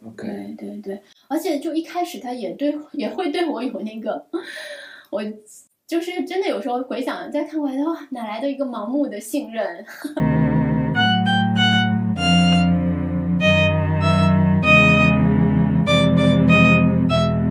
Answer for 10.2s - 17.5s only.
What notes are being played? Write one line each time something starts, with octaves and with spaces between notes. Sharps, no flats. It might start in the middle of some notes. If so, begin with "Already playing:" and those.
Already playing: D2 C3 D#3
A2 F#3 F#5 F#6
G5 G6
F#5 F#6
F2 D3 F3 F5 F6
F#2 D#3 F#3 D#5 D#6
E5 E6
E2 C#3 E3 G#3 D#5 D#6
F2 C3 E3 G#3 D5 D6
D5 D6
D#5 D#6
E2 B2 G#3 E5 E6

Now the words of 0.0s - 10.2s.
OK，对对对，而且就一开始他也对也会对我有那个 我。就是真的，有时候回想再看过来，的话，哪来的一个盲目的信任？